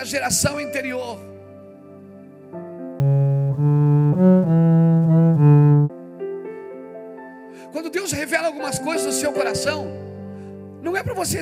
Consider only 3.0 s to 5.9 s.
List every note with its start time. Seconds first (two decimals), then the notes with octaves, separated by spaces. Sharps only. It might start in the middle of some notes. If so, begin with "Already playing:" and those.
Already playing: C#3
3.55 D3
4.16 F#3
4.47 E3
5.08 E3
5.39 D3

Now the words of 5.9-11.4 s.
Quando Deus revela algumas coisas no seu coração, não é para você